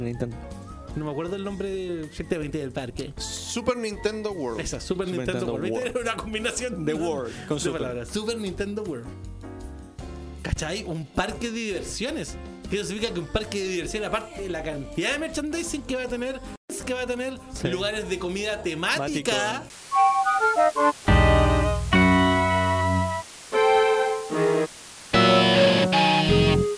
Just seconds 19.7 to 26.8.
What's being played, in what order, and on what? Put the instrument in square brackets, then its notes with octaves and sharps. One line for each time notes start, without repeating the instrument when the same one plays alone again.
[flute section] G5 C#6
G5 D#6 F#6
A4 F6
D#4 D#5 F5 E6
D4 A4 C6 C#6
[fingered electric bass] B1 E2 G#2 [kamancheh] G#3 D#5 [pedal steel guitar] D4 D#4 G4
[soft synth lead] F#2 [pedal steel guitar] F#4 F#5 [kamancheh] E5 B5
[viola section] A4 C5 G5
D#3 E3 G#4
[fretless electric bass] A#2 [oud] F#3 [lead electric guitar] B3 E5 [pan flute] E6
[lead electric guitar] D2 G#2 [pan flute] C#5
[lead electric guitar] D#3 [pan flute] G#5
[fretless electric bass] F1 [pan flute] G#4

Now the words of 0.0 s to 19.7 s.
Nintendo. No me acuerdo el nombre exactamente del parque. Super Nintendo World. Esa, Super, Super Nintendo, Nintendo World. World. Era una combinación De World, con de Super. palabras. Super Nintendo World. ¿Cachai? Un parque de diversiones. Que eso significa que un parque de diversiones, aparte de la cantidad de merchandising que va a tener, que va a tener Sí. lugares de comida temática